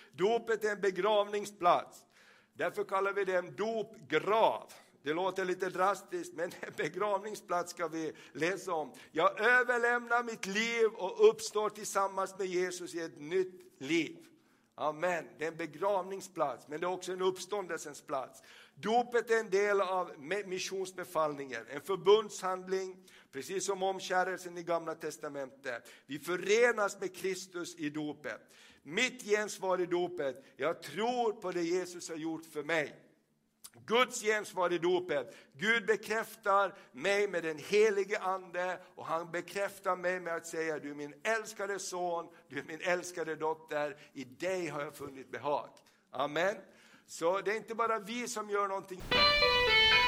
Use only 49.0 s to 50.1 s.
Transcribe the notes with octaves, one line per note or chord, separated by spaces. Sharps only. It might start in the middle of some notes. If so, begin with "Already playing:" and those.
B4
D5
B4
A4
B4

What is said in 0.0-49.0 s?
dopet är en begravningsplats. Därför kallar vi det en dopgrav. Det låter lite drastiskt, men en begravningsplats ska vi läsa om. Jag överlämnar mitt liv och uppstår tillsammans med Jesus i ett nytt liv. Amen. Det är en begravningsplats, men det är också en uppståndelsens plats. Dopet är en del av missionsbefallningen, en förbundshandling, precis som omskärelsen i Gamla Testamentet. Vi förenas med Kristus i dopet. Mitt gensvar i dopet, jag tror på det Jesus har gjort för mig. Guds gensvar i dopet. Gud bekräftar mig med den helige Ande och han bekräftar mig med att säga du är min älskade son, du är min älskade dotter, i dig har jag funnit behag. Amen. Så det är inte bara vi som gör någonting